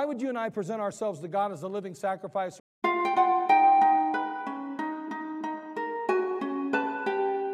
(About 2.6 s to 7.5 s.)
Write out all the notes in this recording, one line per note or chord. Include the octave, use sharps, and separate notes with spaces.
F4 F5
G5
F4 F#5
D#4 G5
D#4
B4
C#4
D#4
D#4
D#4
A#4
F#4 G#5
C#4
B4 A5
G4 G5